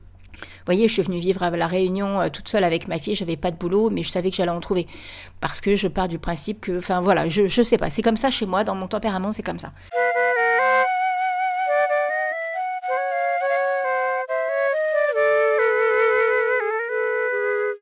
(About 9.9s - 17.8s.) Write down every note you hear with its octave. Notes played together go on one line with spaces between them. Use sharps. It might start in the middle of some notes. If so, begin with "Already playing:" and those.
B4 F5
B4
A#4 F#5
C5
D5
D5
D#5
E5
F#5
F#5
C5
C#5
F5
C#5 F#5
F5
F#5
C5
C5 E5
C#5
D#5
D5
A4 D5
B4
G#4
A4
A#4
A4 B4
G#4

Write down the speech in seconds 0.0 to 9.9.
Vous voyez, je suis venue vivre à La Réunion toute seule avec ma fille, j'avais pas de boulot, mais je savais que j'allais en trouver. Parce que je pars du principe que, enfin voilà, je, je sais pas, c'est comme ça chez moi, dans mon tempérament, c'est comme ça.